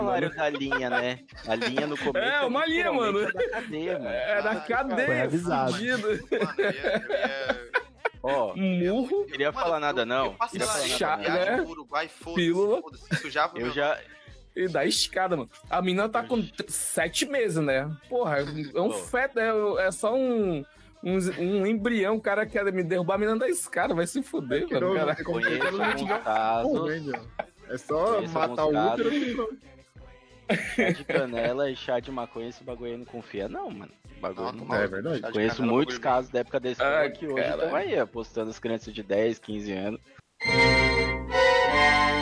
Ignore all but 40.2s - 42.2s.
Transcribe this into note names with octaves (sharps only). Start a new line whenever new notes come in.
B1 C3 A#4 C7
A4 B4 C5 F#5 A#5 B5
G1 D3 F#5 C6 A#6 C7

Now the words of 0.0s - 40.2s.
mano. da linha, né? A linha no começo. É, uma linha, mano. Da cadeia, mano. É da Foi cadeia, avisado. eu eu ia- Ó, Murro. queria Mano, falar nada, eu- não. Eu passei Queria lá falar em Chá, não. né? Uruguai, foda-se, Pílula. Eu já. E da escada, mano. A menina tá com sete meses, né? Porra, é um feto, é, é só um, um, um embrião. O cara quer me derrubar a menina da escada, vai se fuder, Não, mano. não Cara. Conheço alguns casos. É só matar o útero e pronto. Chá de canela e chá de maconha, esse bagulho aí não confia, não, mano. O bagulho Não, não, É verdade. Chá Conheço canela, muitos casos da época da escola Ai, que hoje estão aí apostando as crianças de 10, 15 anos.